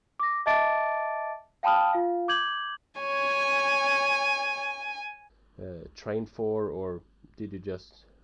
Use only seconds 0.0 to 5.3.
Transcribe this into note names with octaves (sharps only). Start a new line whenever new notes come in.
D6 A#6
D#5 E5 A5 D6 A6 D7
F5 G5 A5 B5 D#6 F6
F4 F5
D6 G6 G#6 F#7
C#5 G#5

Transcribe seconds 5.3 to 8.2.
uh, trained for, or did you just